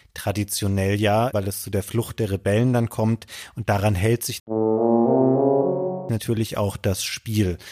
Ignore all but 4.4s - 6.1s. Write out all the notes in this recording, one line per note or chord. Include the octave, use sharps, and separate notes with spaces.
A2
A#2
C3
C#3
F#3